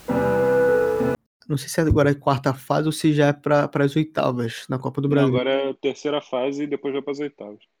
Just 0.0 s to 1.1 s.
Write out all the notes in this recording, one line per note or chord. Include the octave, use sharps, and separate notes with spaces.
E2 C3 G3 B4
B4
A4
C3 B4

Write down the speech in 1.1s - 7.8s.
não sei se é agora a quarta fase ou se já é para as oitavas na Copa do Brasil. Não, agora é a terceira fase e depois vai para as oitavas.